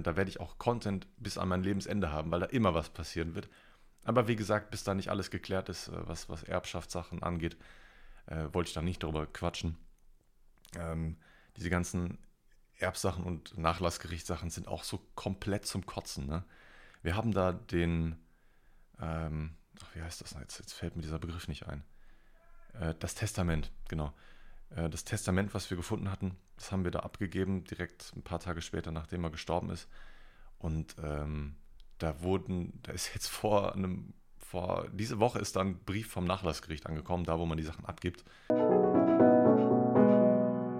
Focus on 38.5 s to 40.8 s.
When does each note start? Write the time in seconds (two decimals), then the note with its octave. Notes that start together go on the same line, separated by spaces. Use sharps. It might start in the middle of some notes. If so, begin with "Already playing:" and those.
Already playing: B2 B3 D#4
38.59 A4
38.69 F#3 G#4
38.83 F#4
38.94 B2 C#4 E4
39.07 E4
39.19 B2 B3 D#4
39.45 B2 A3 C#4
39.71 B2
39.95 B2 G#3 B3
40.20 F#3